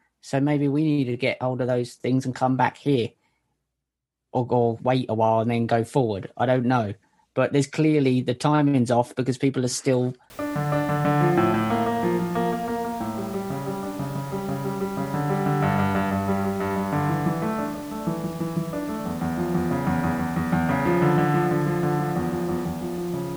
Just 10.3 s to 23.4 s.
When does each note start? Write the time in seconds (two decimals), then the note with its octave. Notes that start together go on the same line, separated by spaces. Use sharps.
10.39 D4
10.56 D3
10.72 D4
10.89 D3
11.05 D3
11.21 F3
11.37 A2
11.54 A2
11.70 A#3
11.86 A#3
12.03 F3
12.19 F3
12.35 A#3
12.52 A#3
12.68 A#3
12.84 A#3
13.00 A2
13.17 G3
13.34 G3
13.50 C#3
13.66 G3
13.83 D4
13.99 C#3
14.15 C#3
14.32 G3
14.48 C#3
14.65 G3
14.81 G3
14.97 C#3
15.14 D3
15.30 G3
15.46 D3
15.62 G2
15.79 G2
15.95 G2
16.11 G2
16.28 G3
16.44 G3
16.60 G2
16.76 G2
16.93 D3
17.09 E3
17.26 E3
17.42 A3
17.58 D4
17.75 D4
17.91 A3
18.07 E3
18.24 E3
18.40 E3
18.56 E3
18.73 D4
18.89 A3
19.05 E2
19.21 E2
19.38 F3
19.54 E2
19.71 C#3
19.87 E2
20.04 E2
20.19 E2
20.36 E2
20.52 E2
20.69 C#3
20.85 F3
21.02 D3
21.18 D3
21.34 F3
21.51 D3
21.66 F3
21.83 D3
21.99 F3
22.16 E2
22.32 F3
22.49 E2
22.65 E2
22.81 F3
22.98 F3
23.13 C#3